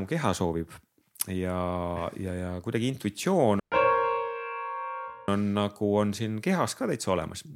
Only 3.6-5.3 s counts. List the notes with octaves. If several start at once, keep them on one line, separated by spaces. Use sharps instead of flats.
A#4 C5 C#5